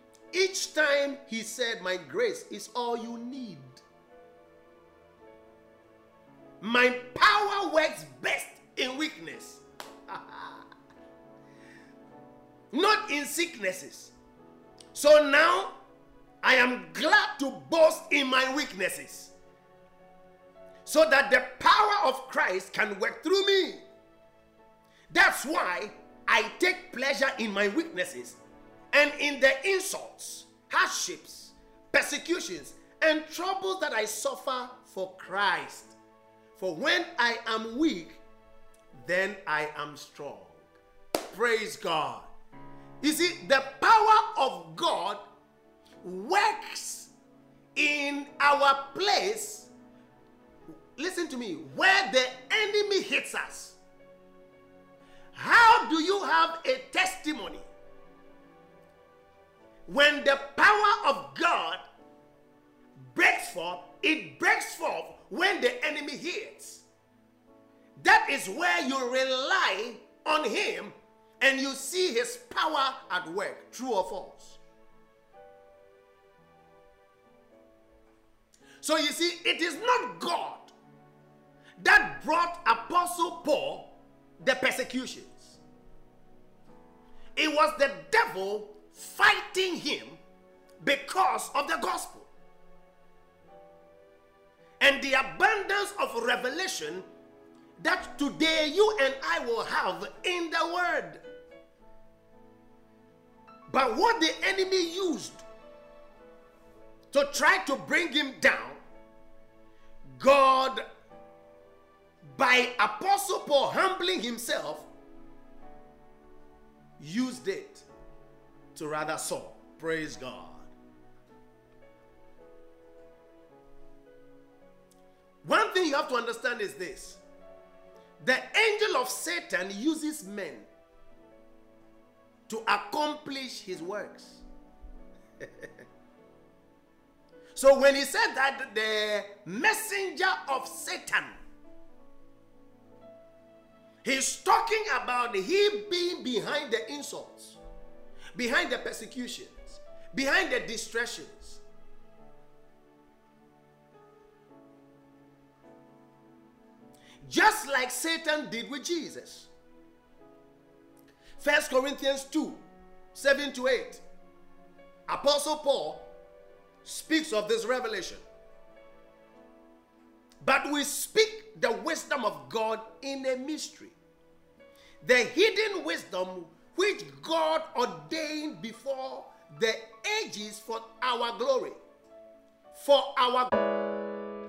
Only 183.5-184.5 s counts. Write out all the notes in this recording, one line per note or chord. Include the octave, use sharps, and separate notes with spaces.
G#3 E4 B4 C#5 D5 E5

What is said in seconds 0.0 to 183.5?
Each time he said, My grace is all you need. My power works best in weakness, not in sicknesses. So now I am glad to boast in my weaknesses so that the power of Christ can work through me. That's why I take pleasure in my weaknesses and in the insults, hardships, persecutions, and troubles that I suffer for Christ. For when I am weak, then I am strong. Praise God. You see, the power of God works in our place. Listen to me, where the enemy hits us. How do you have a testimony when the power of God breaks forth? It breaks forth when the enemy hits. That is where you rely on Him and you see His power at work. True or false? So you see, it is not God that brought Apostle Paul the persecutions, it was the devil fighting him because of the gospel. And the abundance of revelation that today you and I will have in the word. But what the enemy used to try to bring him down, God, by Apostle Paul humbling himself, used it to rather solve. Praise God. One thing you have to understand is this the angel of Satan uses men to accomplish his works. so when he said that the messenger of Satan, he's talking about he being behind the insults, behind the persecutions, behind the distressions. Just like Satan did with Jesus. First Corinthians 2 7 to 8. Apostle Paul speaks of this revelation. But we speak the wisdom of God in a mystery. The hidden wisdom which God ordained before the ages for our glory. For our